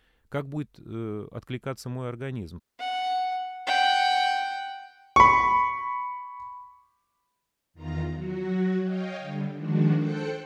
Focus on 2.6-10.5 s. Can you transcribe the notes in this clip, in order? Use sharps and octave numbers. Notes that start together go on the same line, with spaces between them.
F#5
F#5 G5
B5 C#6
E2 D#3 F4 A#5
F#3 F#4
C#5 D#5 F5 G5
D3 G3
D#3 F3 G#3 D4 F#4
A4 C5 G5 F#6 C#7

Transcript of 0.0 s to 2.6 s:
как будет э, откликаться мой организм.